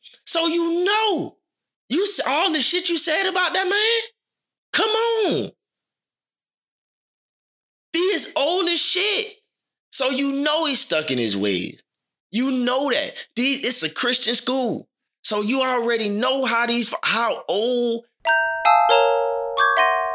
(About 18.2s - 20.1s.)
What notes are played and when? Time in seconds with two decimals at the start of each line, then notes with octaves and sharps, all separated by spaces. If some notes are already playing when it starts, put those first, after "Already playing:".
18.25 E5 A#5 G6
18.65 F5 G#5 A5 D#6 E6
18.89 A#4 C#5 A#5 E7
19.57 C#6 D6 G6 G#6
19.77 E5 F#5 C6 A#6 D#7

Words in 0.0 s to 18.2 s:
So you know, you all the shit you said about that man. Come on. He is old as shit. So you know he's stuck in his ways. You know that. It's a Christian school. So you already know how these how old